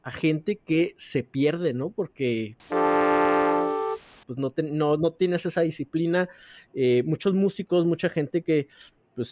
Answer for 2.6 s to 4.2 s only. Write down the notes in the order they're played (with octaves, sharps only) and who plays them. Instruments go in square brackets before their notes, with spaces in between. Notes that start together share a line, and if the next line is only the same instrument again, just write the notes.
[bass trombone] F3 [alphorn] D4 [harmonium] G4 A4